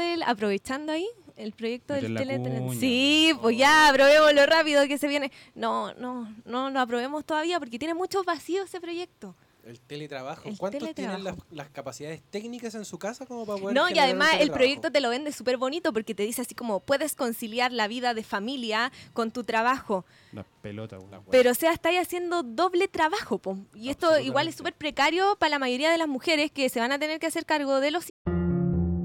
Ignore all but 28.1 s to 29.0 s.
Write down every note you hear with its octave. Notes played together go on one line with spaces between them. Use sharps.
E2 F3
C#3
E2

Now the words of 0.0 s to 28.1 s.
del, aprovechando ahí, el proyecto del cuña. Sí, pues ya, aprobemos lo rápido que se viene. No, no, no lo aprobemos todavía porque tiene muchos vacíos ese proyecto. El teletrabajo. El ¿Cuántos tienen las, las capacidades técnicas en su casa como para poder No, y además el proyecto te lo vende súper bonito porque te dice así como puedes conciliar la vida de familia con tu trabajo. La pelota, weón. Pero o sea, estáis haciendo doble trabajo, po. Y esto igual es súper precario para la mayoría de las mujeres que se van a tener que hacer cargo de los